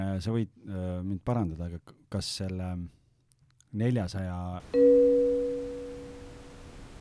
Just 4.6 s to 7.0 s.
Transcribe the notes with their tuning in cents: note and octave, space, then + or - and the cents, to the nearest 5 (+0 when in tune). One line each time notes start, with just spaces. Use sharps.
C#4 +0 B4 -25